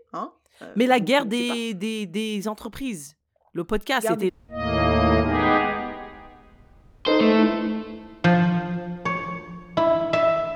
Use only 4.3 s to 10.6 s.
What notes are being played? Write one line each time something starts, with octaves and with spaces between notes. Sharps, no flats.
D#2 A2 A#3 D#5
G#3 B3 D#4 G4 G#4
D#4 A4 B4 C5
A3
E4
F3
C#5
E4
E5